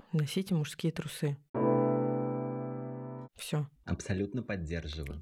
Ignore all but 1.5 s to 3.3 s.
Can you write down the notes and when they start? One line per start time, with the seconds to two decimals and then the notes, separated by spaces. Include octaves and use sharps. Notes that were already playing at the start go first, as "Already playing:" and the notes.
1.54 C3 A3 B3 D4 E4